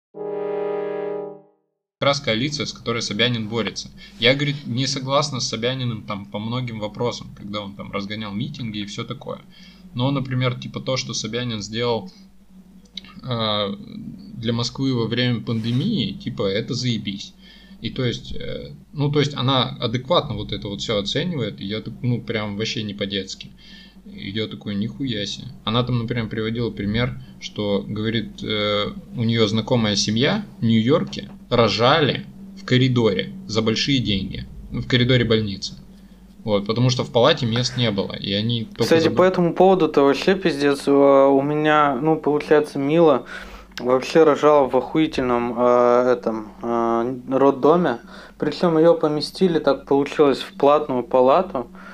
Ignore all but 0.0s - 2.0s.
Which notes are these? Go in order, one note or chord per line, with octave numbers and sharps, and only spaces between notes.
D#3 G3 G#4